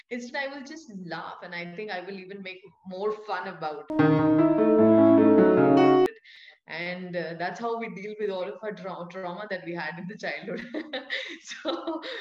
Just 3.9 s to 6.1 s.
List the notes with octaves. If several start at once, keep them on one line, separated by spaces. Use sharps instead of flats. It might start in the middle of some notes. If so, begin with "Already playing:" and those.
Already playing: D#4
D#3
D#3
E4
A3
A2 E4
C#4
A3 D#4
F#3
C#3 D#4
F#4